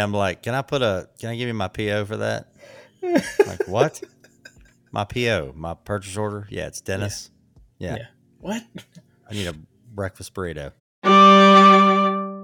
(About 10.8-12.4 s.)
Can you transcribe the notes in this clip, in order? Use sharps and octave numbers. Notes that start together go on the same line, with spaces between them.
G3 D5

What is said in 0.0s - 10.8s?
I'm like, can I put a? Can I give you my PO for that? like what? My PO, my purchase order. Yeah, it's Dennis. Yeah, Yeah. What? I need a breakfast burrito.